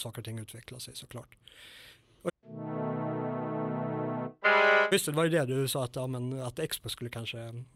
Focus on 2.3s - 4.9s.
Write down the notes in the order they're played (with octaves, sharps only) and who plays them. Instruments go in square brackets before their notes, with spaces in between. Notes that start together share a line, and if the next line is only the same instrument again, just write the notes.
[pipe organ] B2 D#3 A3
[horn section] G3 G#3 [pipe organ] C5 E5 B5